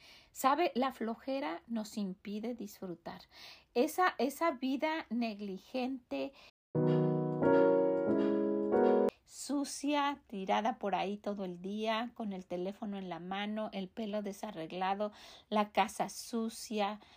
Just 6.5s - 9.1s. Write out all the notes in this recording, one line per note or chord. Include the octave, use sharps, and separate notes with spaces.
D#3 F#3 B3
F#3 C#4 E4 A#4 C#5
G#3 C#4 E4
G#3 B3 F#4 A#4 C#5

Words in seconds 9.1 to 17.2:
sucia, tirada por ahí todo el día, con el teléfono en la mano, el pelo desarreglado, la casa sucia,